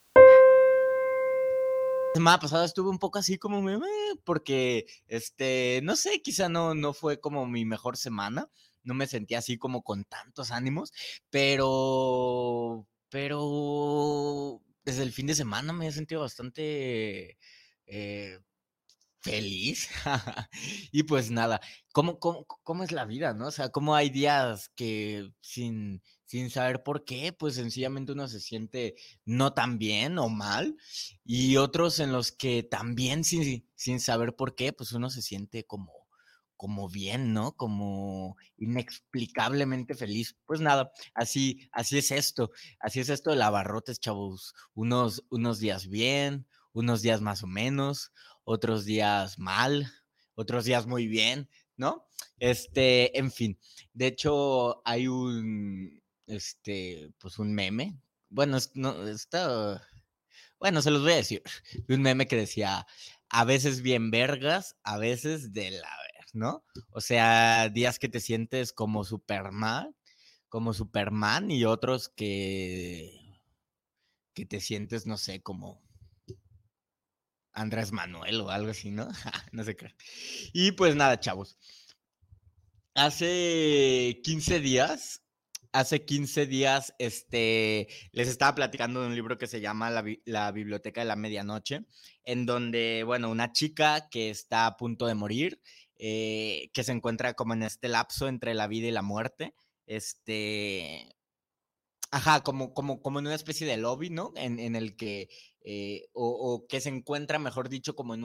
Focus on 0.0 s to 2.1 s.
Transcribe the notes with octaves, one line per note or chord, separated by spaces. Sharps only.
C5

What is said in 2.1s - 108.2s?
semana pasada estuve un poco así como, me, porque, este, no sé, quizá no, no fue como mi mejor semana. No me sentía así como con tantos ánimos, pero, pero, desde el fin de semana me he sentido bastante, eh, feliz. y pues nada, ¿cómo, cómo, es la vida, no? O sea, cómo hay días que sin, sin saber por qué, pues sencillamente uno se siente no tan bien o mal, y otros en los que también sin, sin saber por qué, pues uno se siente como como bien, ¿no? Como inexplicablemente feliz. Pues nada, así, así es esto, así es esto de la barrotes, chavos. Unos, unos días bien, unos días más o menos, otros días mal, otros días muy bien, ¿no? Este, en fin, de hecho hay un, este, pues un meme, bueno, no, está, bueno, se los voy a decir, un meme que decía, a veces bien vergas, a veces de la ver, ¿no? O sea, días que te sientes como Superman, como Superman y otros que, que te sientes, no sé, como Andrés Manuel o algo así, ¿no? no sé qué. Y pues nada, chavos. Hace 15 días, hace 15 días, este, les estaba platicando de un libro que se llama La, Biblioteca de la Medianoche, en donde, bueno, una chica que está a punto de morir, eh, que se encuentra como en este lapso entre la vida y la muerte, este, Ajá, como, como, como en una especie de lobby, ¿no? En, en el que, eh, o, que se encuentra, mejor dicho, como en